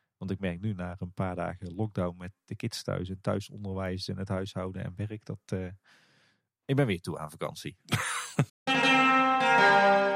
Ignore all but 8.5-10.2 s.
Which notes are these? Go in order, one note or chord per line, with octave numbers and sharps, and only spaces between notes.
C4
A#3
C4
A#3
G3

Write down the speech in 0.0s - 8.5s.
Want ik merk nu na een paar dagen lockdown met de kids thuis en thuisonderwijs en het huishouden en werk dat ik ben weer toe aan vakantie.